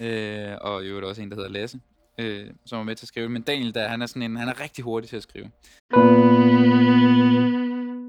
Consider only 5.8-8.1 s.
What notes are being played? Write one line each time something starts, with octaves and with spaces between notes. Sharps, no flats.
A#2 B3 B4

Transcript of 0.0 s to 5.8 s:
Øh, og i øvrigt også en, der hedder Lasse, øh, som er med til at skrive. Men Daniel, der, han er sådan en, han er rigtig hurtig til at skrive.